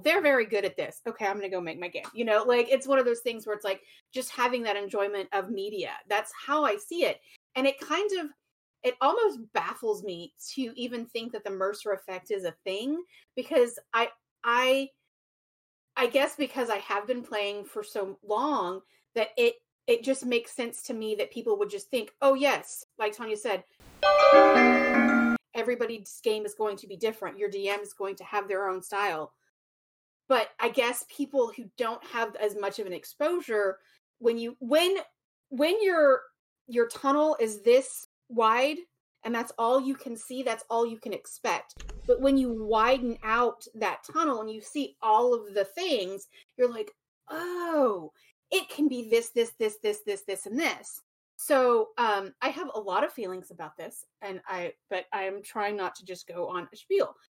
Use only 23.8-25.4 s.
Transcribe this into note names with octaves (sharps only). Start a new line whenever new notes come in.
D5 G5 D6
C#5 D#5 G5 D#6 D7
D4 D#4 G4
B3 A#4 F#5 A6 C7 D7
A#3 C#4 D#4 C#7
F6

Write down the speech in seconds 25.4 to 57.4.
everybody's game is going to be different. Your DM is going to have their own style. But I guess people who don't have as much of an exposure when you when when your your tunnel is this wide and that's all you can see, that's all you can expect. But when you widen out that tunnel and you see all of the things, you're like, oh, it can be this, this, this, this, this, this, and this. So um, I have a lot of feelings about this, and I but I am trying not to just go on a spiel.